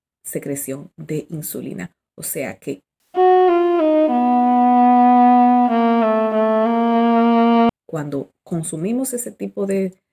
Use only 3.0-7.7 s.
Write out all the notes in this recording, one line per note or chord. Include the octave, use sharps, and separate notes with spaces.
F#4
F4
D#4
B3
A#3
A3
A3
A#3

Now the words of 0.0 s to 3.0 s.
secreción de insulina. O sea que